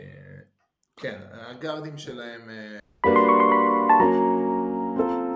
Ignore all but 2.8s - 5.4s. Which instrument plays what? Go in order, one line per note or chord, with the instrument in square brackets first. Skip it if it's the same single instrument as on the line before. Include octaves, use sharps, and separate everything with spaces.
[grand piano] G3 A#3 D4 F#4 B4 [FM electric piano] B5
[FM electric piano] C6
C#6
C6
B5
A5
[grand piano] F#3 A#3 C#4 [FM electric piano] A#5
[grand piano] C4 F4 A4